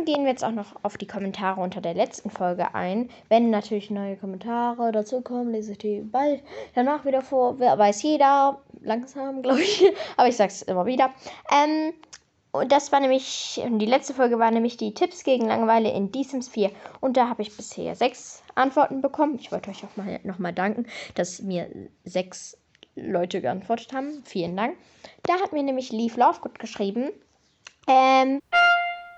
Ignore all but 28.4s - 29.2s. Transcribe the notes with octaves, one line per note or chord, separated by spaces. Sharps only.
F5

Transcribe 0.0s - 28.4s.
gehen wir jetzt auch noch auf die Kommentare unter der letzten Folge ein. Wenn natürlich neue Kommentare dazu kommen, lese ich die bald danach wieder vor. Weiß jeder, langsam, glaube ich. Aber ich sage es immer wieder. Ähm, und das war nämlich, die letzte Folge war nämlich die Tipps gegen Langeweile in The Sims 4. Und da habe ich bisher sechs Antworten bekommen. Ich wollte euch auch mal nochmal danken, dass mir sechs Leute geantwortet haben. Vielen Dank. Da hat mir nämlich Leaf Lovegood geschrieben, ähm,